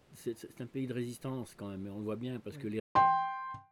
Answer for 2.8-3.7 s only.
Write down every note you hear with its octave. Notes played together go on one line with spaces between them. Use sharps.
G5 C6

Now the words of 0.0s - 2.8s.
c'est- un pays de résistance quand même, et on le voit bien parce que les